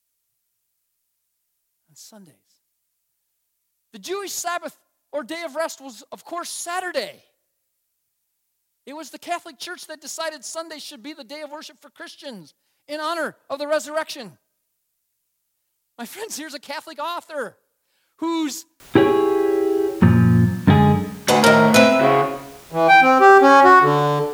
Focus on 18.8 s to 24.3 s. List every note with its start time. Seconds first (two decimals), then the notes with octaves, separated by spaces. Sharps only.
18.95 E4 G4 G#4 C#5
20.02 F#2 A#2 F3
20.67 F#2 D3 G#3 F#4 G#4
21.28 D2 A3 B4 C5 F#5
21.44 A2 D#3 A#4
21.74 C4 B4 E5
22.01 C#3 E4 F#4
22.72 E3
22.88 G5
23.02 C4
23.20 G4
23.42 C#4
23.64 F#4
23.82 D3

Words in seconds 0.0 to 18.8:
On Sundays. The Jewish Sabbath or day of rest was, of course, Saturday. It was the Catholic Church that decided Sunday should be the day of worship for Christians in honor of the resurrection. My friends, here's a Catholic author who's